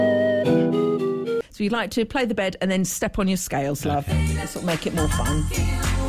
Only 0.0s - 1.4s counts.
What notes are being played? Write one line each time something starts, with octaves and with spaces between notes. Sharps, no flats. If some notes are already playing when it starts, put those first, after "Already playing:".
Already playing: G#2 G3 B3 G4 A#4 D#5
E3 G3 B3 E4 B4
G#4
G4
A#4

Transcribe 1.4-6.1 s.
So you'd like to play the bed and then step on your scales, love. This will make it more fun.